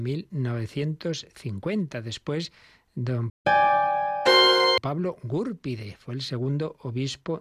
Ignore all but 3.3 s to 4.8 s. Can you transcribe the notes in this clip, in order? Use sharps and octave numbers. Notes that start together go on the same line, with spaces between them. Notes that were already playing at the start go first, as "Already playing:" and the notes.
D5 G5 G#5
F#4 A#4 C5 C6